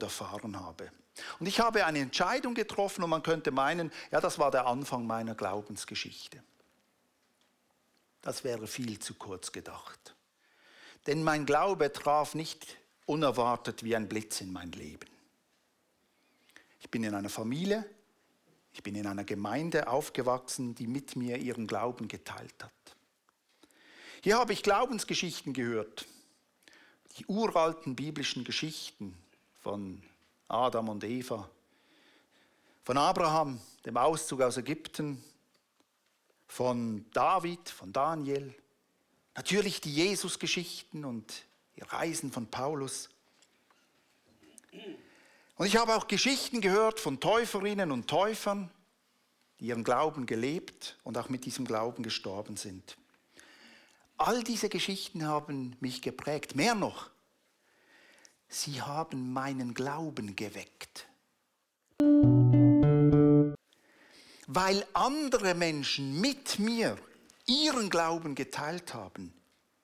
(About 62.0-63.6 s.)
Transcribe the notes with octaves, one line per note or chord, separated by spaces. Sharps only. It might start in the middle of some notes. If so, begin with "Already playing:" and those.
Already playing: D4
B2
D4
D3
D3